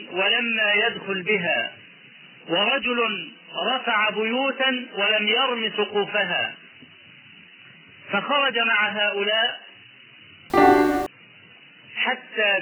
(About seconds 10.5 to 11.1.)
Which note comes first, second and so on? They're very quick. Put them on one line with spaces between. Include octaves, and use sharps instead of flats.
G4 D4 F#4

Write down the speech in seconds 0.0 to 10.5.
ولما يدخل بها. ورجل رفع بيوتا ولم يرم سقوفها. فخرج مع هؤلاء